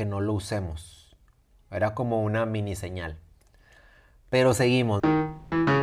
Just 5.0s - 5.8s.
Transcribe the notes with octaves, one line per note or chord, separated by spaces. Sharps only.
D#3
E3
C#3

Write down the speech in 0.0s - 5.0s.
no lo usemos. Era como una mini señal. Pero seguimos,